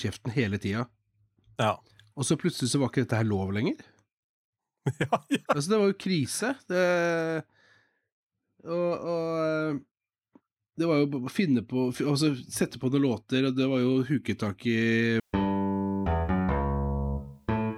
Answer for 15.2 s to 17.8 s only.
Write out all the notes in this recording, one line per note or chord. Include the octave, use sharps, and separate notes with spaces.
G2
E2
F#2
C#2
A2